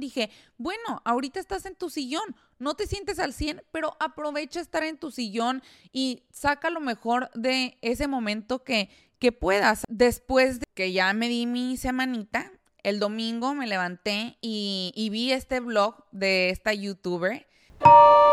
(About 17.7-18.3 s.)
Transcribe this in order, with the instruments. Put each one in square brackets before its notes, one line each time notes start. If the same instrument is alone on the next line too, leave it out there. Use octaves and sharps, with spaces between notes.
[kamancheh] D5 [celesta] A#5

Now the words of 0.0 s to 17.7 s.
Dije, bueno, ahorita estás en tu sillón, no te sientes al 100, pero aprovecha estar en tu sillón y saca lo mejor de ese momento que que puedas. Después de que ya me di mi semanita, el domingo me levanté y, vi este blog de esta youtuber.